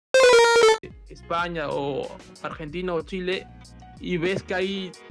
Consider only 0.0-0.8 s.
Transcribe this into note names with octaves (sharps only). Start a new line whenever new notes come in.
C5
B4
A#4
A4